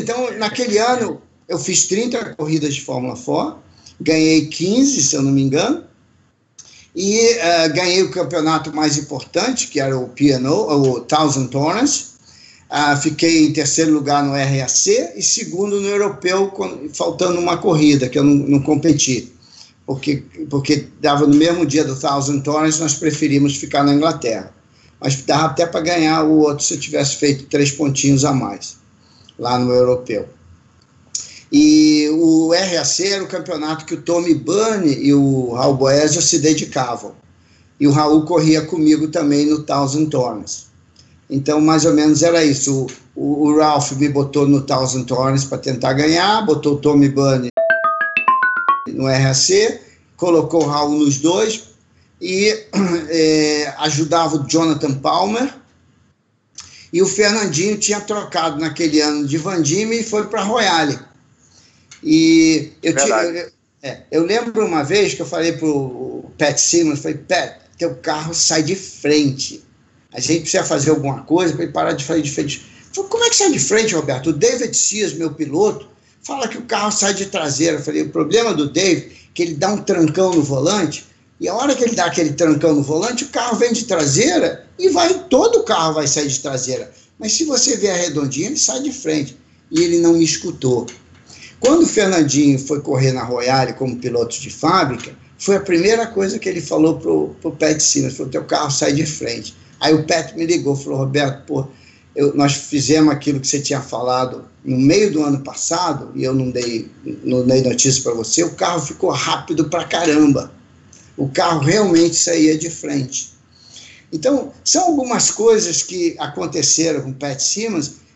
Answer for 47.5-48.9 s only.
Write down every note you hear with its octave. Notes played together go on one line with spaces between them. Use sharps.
E5
G6
D#6
G#6
E7
C6
F#6
F6
C#6